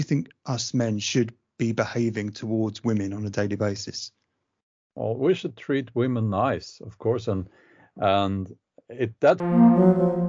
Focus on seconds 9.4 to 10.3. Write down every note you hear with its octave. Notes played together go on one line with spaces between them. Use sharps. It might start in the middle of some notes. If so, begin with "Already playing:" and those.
Already playing: F3
A#3
F#3
F3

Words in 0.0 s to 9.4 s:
think us men should be behaving towards women on a daily basis? Well, we should treat women nice, of course, and and it that